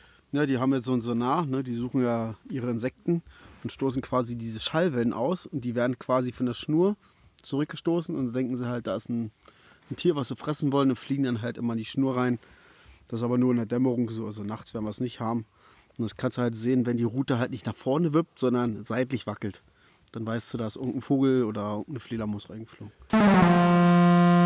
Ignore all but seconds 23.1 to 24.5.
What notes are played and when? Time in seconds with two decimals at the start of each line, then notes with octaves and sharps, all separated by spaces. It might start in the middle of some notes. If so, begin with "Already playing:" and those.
23.13 A3
23.20 G#3
23.27 G3
23.34 F#3
23.42 F3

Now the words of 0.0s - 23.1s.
Ja, die haben jetzt so ein Sonar, ne? die suchen ja ihre Insekten und stoßen quasi diese Schallwellen aus und die werden quasi von der Schnur zurückgestoßen und denken sie halt, da ist ein, ein Tier, was sie fressen wollen und fliegen dann halt immer in die Schnur rein. Das ist aber nur in der Dämmerung so, also nachts werden wir es nicht haben. Und das kannst du halt sehen, wenn die Route halt nicht nach vorne wippt, sondern seitlich wackelt. Dann weißt du, da ist irgendein Vogel oder irgendeine Fledermaus reingeflogen.